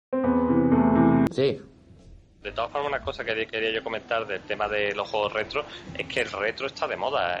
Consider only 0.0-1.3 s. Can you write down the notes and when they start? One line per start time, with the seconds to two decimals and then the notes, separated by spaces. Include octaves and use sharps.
0.13 C4
0.24 E2 B3
0.48 C3 E3
0.72 E2 A3
0.95 C3 E3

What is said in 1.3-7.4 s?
Sí. De todas formas, una cosa que quería yo comentar del tema de los juegos retro es que el retro está de moda.